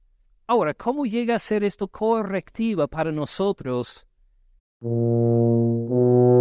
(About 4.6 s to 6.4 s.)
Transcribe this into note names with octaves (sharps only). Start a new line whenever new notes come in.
A#2
B2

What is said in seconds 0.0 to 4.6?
Ahora, ¿cómo llega a ser esto correctiva para nosotros